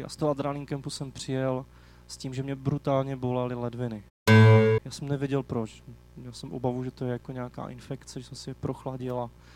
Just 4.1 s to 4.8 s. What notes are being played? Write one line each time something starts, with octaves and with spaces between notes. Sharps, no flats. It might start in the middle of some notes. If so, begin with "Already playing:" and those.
A2